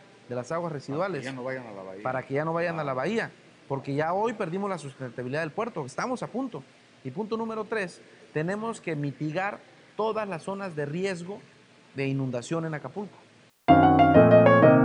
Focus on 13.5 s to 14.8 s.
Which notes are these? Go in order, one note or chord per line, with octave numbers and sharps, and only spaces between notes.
F#2 D#3 F#3 C4 F5
F#5
F5
A#2 F3 A3 C4 D#5
D#5
C#5
C3 D#3 A#3 D#5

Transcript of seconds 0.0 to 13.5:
de las aguas residuales. Para que ya no vayan a la bahía. Para que ya no vayan a la bahía. Porque ya hoy perdimos la sustentabilidad del puerto. Estamos a punto. Y punto número tres, tenemos que mitigar todas las zonas de riesgo de inundación en Acapulco.